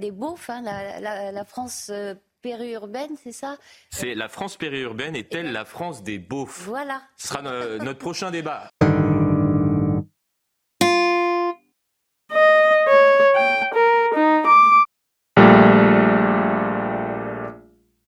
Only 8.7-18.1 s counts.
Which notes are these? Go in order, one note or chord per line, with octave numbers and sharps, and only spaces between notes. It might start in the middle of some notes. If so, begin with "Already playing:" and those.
A1 G2 D3 D#3
F4
D#5
C#5
G5
A#4
D#4
D6
A#1 A#2 G3 A3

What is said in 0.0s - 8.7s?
des beaufs, hein, la, France euh, périurbaine, c'est ça? C'est la France périurbaine est-elle la France des beaufs Voilà. Ce sera notre prochain débat,